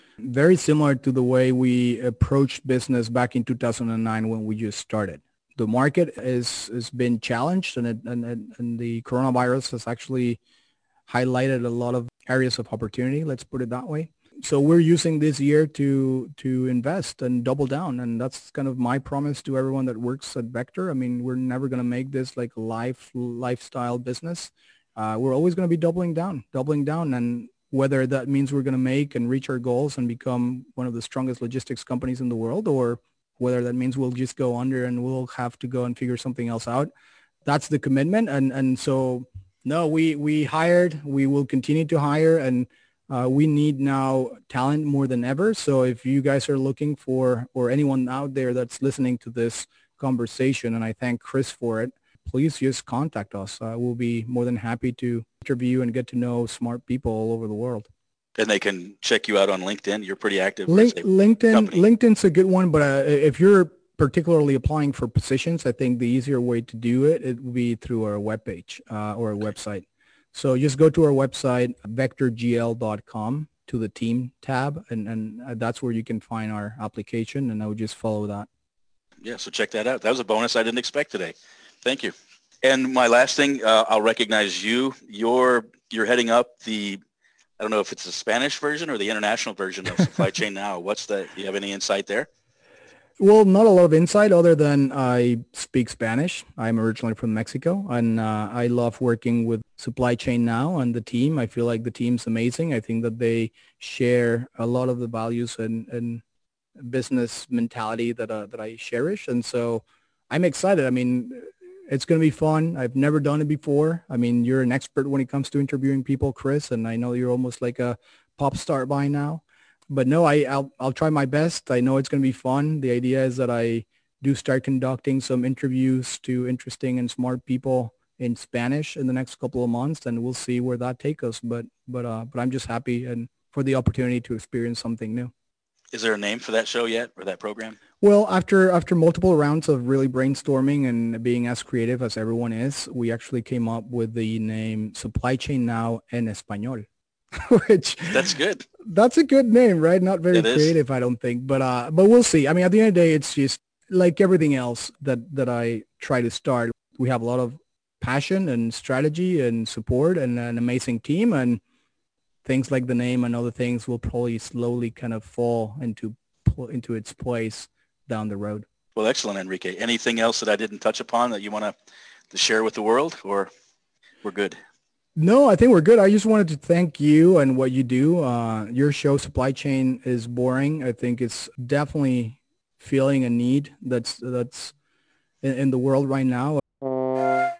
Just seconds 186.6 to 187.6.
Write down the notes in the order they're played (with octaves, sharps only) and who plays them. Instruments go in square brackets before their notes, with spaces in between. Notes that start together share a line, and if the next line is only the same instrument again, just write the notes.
[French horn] C3
[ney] F5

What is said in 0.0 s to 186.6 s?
very similar to the way we approached business back in 2009 when we just started. The market is has been challenged, and it, and and the coronavirus has actually highlighted a lot of areas of opportunity. Let's put it that way so we're using this year to to invest and double down and that's kind of my promise to everyone that works at vector i mean we're never going to make this like life lifestyle business uh, we're always going to be doubling down doubling down and whether that means we're going to make and reach our goals and become one of the strongest logistics companies in the world or whether that means we'll just go under and we'll have to go and figure something else out that's the commitment and and so no we we hired we will continue to hire and uh, we need now talent more than ever. So if you guys are looking for, or anyone out there that's listening to this conversation, and I thank Chris for it, please just contact us. Uh, we'll be more than happy to interview and get to know smart people all over the world. And they can check you out on LinkedIn. You're pretty active. Link, LinkedIn, company. LinkedIn's a good one, but uh, if you're particularly applying for positions, I think the easier way to do it, it would be through our webpage uh, or a website. So just go to our website, vectorgl.com to the team tab, and, and that's where you can find our application, and I would just follow that. Yeah, so check that out. That was a bonus I didn't expect today. Thank you. And my last thing, uh, I'll recognize you. You're you're heading up the, I don't know if it's the Spanish version or the international version of Supply Chain Now. What's the? Do you have any insight there? Well, not a lot of insight other than I speak Spanish. I'm originally from Mexico, and uh, I love working with Supply Chain Now and the team. I feel like the team's amazing. I think that they share a lot of the values and, and business mentality that uh, that I cherish, and so I'm excited. I mean, it's going to be fun. I've never done it before. I mean, you're an expert when it comes to interviewing people, Chris, and I know you're almost like a pop star by now but no, I, I'll, I'll try my best. I know it's going to be fun. The idea is that I do start conducting some interviews to interesting and smart people in Spanish in the next couple of months, and we'll see where that takes us. But but uh, but I'm just happy and for the opportunity to experience something new. Is there a name for that show yet or that program? Well, after after multiple rounds of really brainstorming and being as creative as everyone is, we actually came up with the name Supply Chain Now en Español. which that's good. That's a good name, right? Not very it creative, is. I don't think, but uh, but we'll see. I mean, at the end of the day, it's just like everything else that that I try to start. We have a lot of passion and strategy and support and an amazing team, and things like the name and other things will probably slowly kind of fall into into its place down the road. Well, excellent, Enrique. Anything else that I didn't touch upon that you want to share with the world, or we're good? No, I think we're good. I just wanted to thank you and what you do. Uh, your show, Supply Chain, is boring. I think it's definitely feeling a need that's that's in, in the world right now.